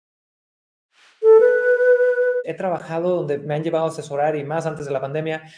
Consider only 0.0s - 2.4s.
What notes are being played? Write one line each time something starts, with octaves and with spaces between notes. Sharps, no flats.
A4
B4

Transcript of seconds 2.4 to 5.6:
He trabajado donde me han llevado a asesorar y más antes de la pandemia